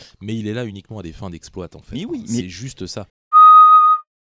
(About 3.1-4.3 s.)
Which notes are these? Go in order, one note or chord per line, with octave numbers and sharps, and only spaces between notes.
D#6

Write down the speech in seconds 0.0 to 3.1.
mais il est là uniquement à des fins d'exploit, en fait. Mais oui, c'est mais- juste ça.